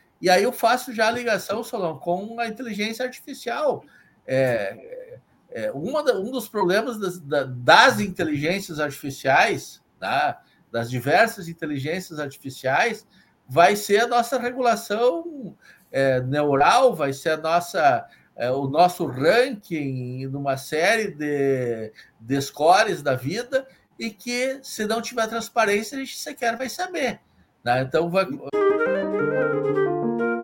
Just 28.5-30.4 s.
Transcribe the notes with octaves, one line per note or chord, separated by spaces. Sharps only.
D#4 G#4
G4
D#4 G#4
A#4
G3 C5
D5
D#4
G#4
D3 A#4
C4 C5
A#4
D3 G#4
G#4
D3
G4
F4
A#3
F4 A#4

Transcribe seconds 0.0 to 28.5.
E aí eu faço já a ligação, Solon, com a inteligência artificial. É, é, uma da, um dos problemas das, das inteligências artificiais, tá? das diversas inteligências artificiais, vai ser a nossa regulação é, neural, vai ser a nossa, é, o nosso ranking numa série de, de scores da vida, e que, se não tiver transparência, a gente sequer vai saber. Né? Então, vai,